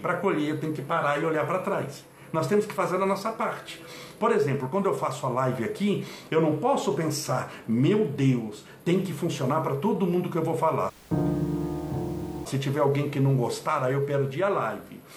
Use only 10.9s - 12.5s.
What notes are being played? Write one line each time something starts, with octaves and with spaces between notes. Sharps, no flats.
D2 D3 D#3 F3 D#4
D2 D3 F3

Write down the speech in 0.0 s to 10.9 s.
Para colher, eu tenho que parar e olhar para trás. Nós temos que fazer a nossa parte. Por exemplo, quando eu faço a live aqui, eu não posso pensar, meu Deus, tem que funcionar para todo mundo que eu vou falar.